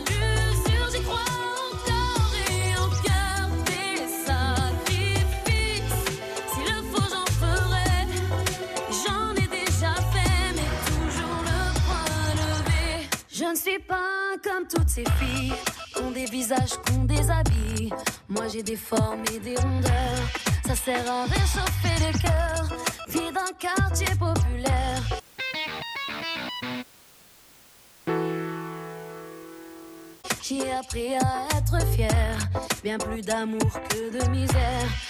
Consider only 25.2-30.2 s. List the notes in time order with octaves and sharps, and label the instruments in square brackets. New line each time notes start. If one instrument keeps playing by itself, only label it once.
[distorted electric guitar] C5
D#4
D#2
A#5
C#5
D2
E4
B1
B5
B2
[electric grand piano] E3 F#4 A4